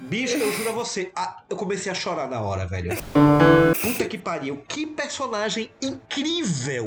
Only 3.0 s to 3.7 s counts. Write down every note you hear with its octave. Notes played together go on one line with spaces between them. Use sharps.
D3
E3